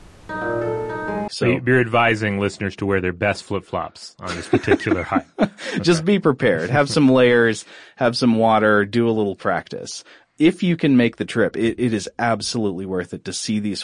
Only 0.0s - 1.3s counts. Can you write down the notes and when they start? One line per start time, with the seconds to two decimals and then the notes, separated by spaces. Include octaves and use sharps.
0.29 D#4
0.41 A#2
0.61 A4
0.89 D#4
1.08 G#3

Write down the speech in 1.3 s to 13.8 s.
So So you're advising listeners to wear their best flip flops on this particular hike. just be prepared. Have some layers, have some water, do a little practice. If you can make the trip, it, it is absolutely worth it to see these